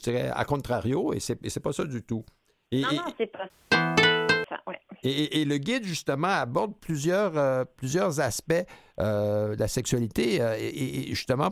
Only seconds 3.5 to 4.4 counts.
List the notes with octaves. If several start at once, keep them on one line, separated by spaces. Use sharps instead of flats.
E3 B3 C5
A4
B4
C5